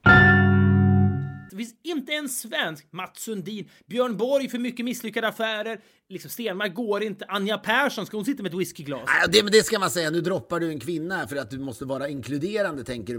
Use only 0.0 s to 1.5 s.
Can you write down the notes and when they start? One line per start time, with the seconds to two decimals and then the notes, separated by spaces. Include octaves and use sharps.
0.06 G2 C#3 F#4 F6 A6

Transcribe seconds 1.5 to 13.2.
Det finns inte en svensk, Mats Sundin, Björn Borg för mycket misslyckade affärer. Liksom Stenmark går inte. Anja Persson, ska hon sitta med ett whiskyglas? Nej, Det, men det ska man säga, nu droppar du en kvinna för att du måste vara inkluderande tänker du.